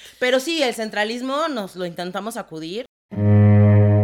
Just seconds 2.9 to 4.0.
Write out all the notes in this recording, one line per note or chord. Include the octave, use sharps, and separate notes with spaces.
G#2